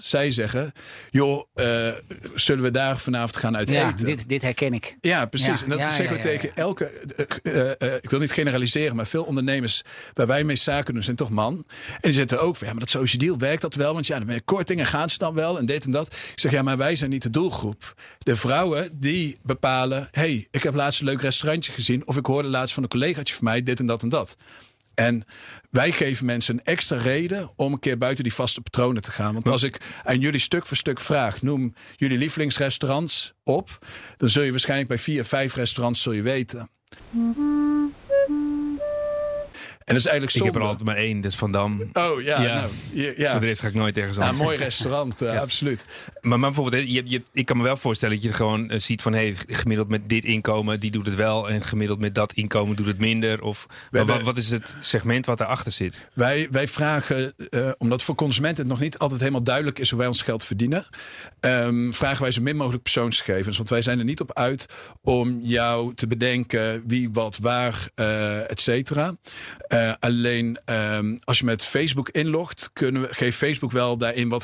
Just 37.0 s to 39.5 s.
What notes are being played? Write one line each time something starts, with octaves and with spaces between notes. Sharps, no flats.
A#3
D4
C#5
D4
D5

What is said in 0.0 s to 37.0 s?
Zij zeggen, joh, eh, zullen we daar vanavond gaan uit Ja, eten? dit, dit herken ik. Ja, precies. Ja, en dat ja, zeggen we tegen elke. ik wil niet generaliseren, maar veel ondernemers waar wij mee zaken doen, zijn toch man. En die zitten ook van ja, maar dat social deal werkt dat wel? Want ja, dan ben je korting en gaan ze dan wel en dit en dat. Ik zeg ja, maar wij zijn niet de doelgroep. De vrouwen die bepalen: hey, ik heb laatst een leuk restaurantje gezien, of ik hoorde laatst van een collegaatje van mij dit en dat en dat. En wij geven mensen een extra reden om een keer buiten die vaste patronen te gaan. Want als ik aan jullie stuk voor stuk vraag, noem jullie lievelingsrestaurants op, dan zul je waarschijnlijk bij vier, vijf restaurants zul je weten.